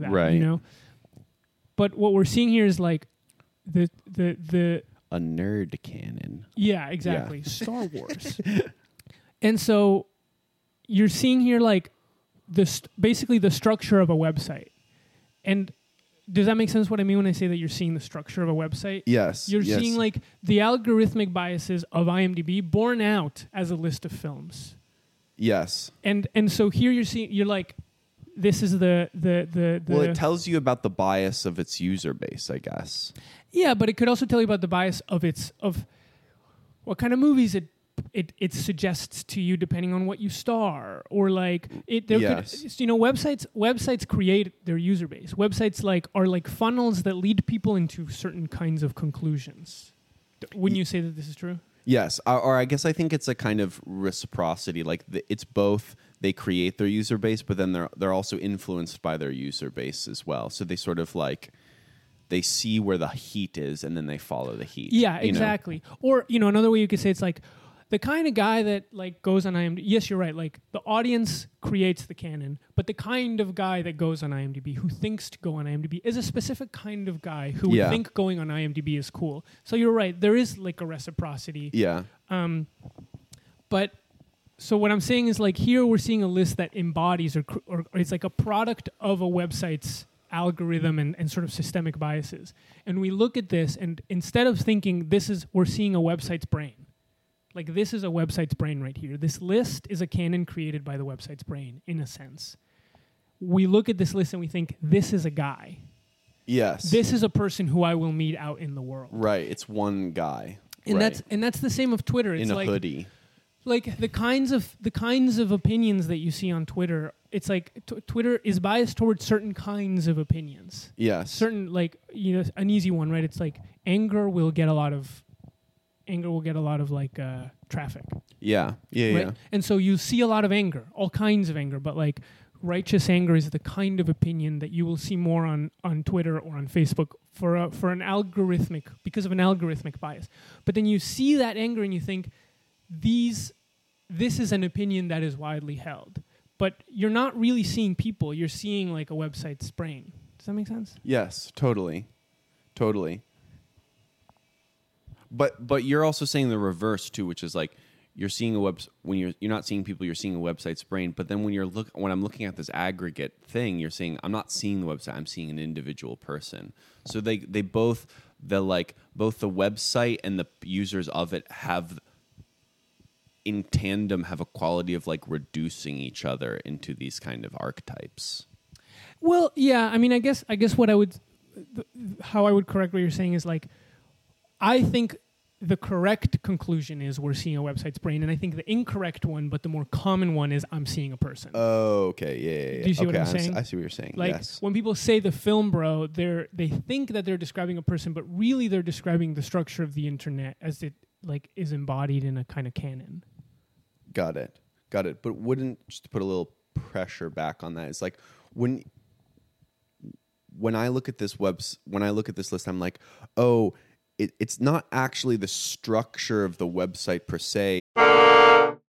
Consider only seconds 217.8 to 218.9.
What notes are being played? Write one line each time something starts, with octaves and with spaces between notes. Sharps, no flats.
B2 D3 A#3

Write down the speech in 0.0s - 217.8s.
that, Right. you know? But what we're seeing here is like the the the A nerd canon. yeah, exactly. Star Wars. and so you're seeing here like the st- basically the structure of a website. And does that make sense what I mean when I say that you're seeing the structure of a website? Yes. You're yes. seeing like the algorithmic biases of IMDb borne out as a list of films. Yes. And and so here you're seeing you're like this is the the the, the Well, it tells you about the bias of its user base, I guess. Yeah, but it could also tell you about the bias of its of what kind of movies it it, it suggests to you depending on what you star or like it there Yes. could you know websites websites create their user base. Websites like are like funnels that lead people into certain kinds of conclusions. Wouldn't you say that this is true? Yes, or, I guess I think it's a kind of reciprocity. Like it's both they create their user base, but then they're they're also influenced by their user base as well. So they sort of like they see where the heat is, and then they follow the heat. Yeah, you know? exactly. Or you know, another way you could say it's like the kind of guy that like goes on IMDb. Yes, you're right. Like the audience creates the canon, but the kind of guy that goes on IMDb who thinks to go on IMDb is a specific kind of guy who Yeah. would think going on IMDb is cool. So you're right. There is like a reciprocity. Yeah. Um, But so what I'm saying is like here we're seeing a list that embodies or, or, or it's like a product of a website's algorithm and, and sort of systemic biases. And we look at this and instead of thinking this is we're seeing a website's brain. Like this is a website's brain right here. This list is a canon created by the website's brain in a sense. We look at this list and we think this is a guy. Yes. This is a person who I will meet out in the world. right. It's one guy. And right. that's and that's the same of Twitter. It's in a like hoodie. like the kinds of the kinds of opinions that you see on Twitter. It's like t- Twitter is biased towards certain kinds of opinions. Yes. Certain like you know an easy one, right? It's like anger will get a lot of anger will get a lot of like uh, traffic. Yeah, yeah, right? yeah. And so you see a lot of anger, all kinds of anger, but like righteous anger is the kind of opinion that you will see more on, on Twitter or on Facebook for a, for an algorithmic because of an algorithmic bias. But then you see that anger and you think these this is an opinion that is widely held. But you're not really seeing people, you're seeing like a website's brain. Does that make sense? Yes, totally, totally. But but you're also saying the reverse too, which is like you're seeing a web when you're you're not seeing people, you're seeing a website's brain. But then when you're look when I'm looking at this aggregate thing, you're saying I'm not seeing the website, I'm seeing an individual person. So they they both the like both the website and the users of it have in tandem have a quality of like reducing each other into these kind of archetypes. Well, yeah. I mean, I guess I guess what I would, how I would correct what you're saying is like, I think the correct conclusion is we're seeing a website's brain, and I think the incorrect one, but the more common one is I'm seeing a person. Oh, okay, yeah, yeah. yeah. Do you see what okay, I'm saying? I see what you're saying. like yes. when people say the film bro, they're they think that they're describing a person, but really they're describing the structure of the internet as it like is embodied in a kind of canon. Got it. Got it. But wouldn't just to put a little pressure back on that? It's like when when I look at this webs when I look at this list, I'm like, oh, it, it's not actually the structure of the website per se.